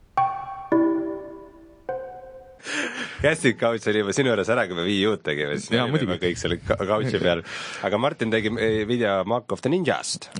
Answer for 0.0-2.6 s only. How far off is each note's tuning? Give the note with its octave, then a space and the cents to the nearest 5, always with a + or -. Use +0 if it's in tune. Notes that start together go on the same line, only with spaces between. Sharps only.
G5 -5 C#6 +0
E4 +0 G4 +0 D5 +0
C5 +0 F#5 +0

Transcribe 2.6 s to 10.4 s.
Casting couch oli juba sinu juures ära, kui me Wii U-d tegime, siis me olime kõik seal couch'i peal. aga Martin tegi eh, video Mark of the Ninjast.